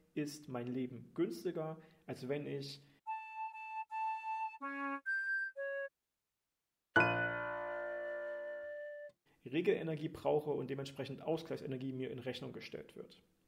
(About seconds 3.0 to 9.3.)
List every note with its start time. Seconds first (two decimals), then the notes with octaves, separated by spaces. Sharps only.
3.06 A5
3.52 A5
3.90 A5
4.60 C#4
5.06 G6
5.56 C#5
6.96 A#1 D5 F#6 D#7